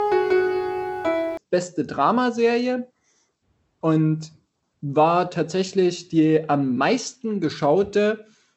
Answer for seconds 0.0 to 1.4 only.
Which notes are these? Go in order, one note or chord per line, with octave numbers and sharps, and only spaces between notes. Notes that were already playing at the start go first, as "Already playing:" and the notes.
Already playing: G#4
F#4
F#4
E4